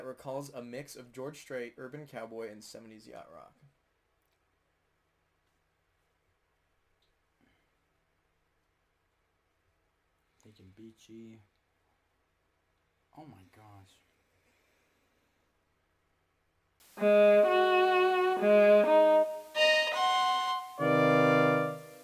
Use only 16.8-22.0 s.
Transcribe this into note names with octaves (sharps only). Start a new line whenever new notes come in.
G#3
F#4
G#3
D#4
D#5 A#5
F#5 C6
C3 D#3 B4 D5 F5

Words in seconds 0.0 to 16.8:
recalls a mix of George Strait, urban cowboy, and 70s yacht rock. Thinking beachy. Oh my gosh.